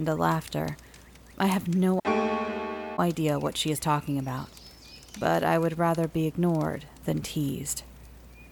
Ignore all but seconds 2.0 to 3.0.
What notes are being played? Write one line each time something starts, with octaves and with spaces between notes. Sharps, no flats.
D#2 G#3 A3 G4 C#6 D7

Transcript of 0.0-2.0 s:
into laughter. I have no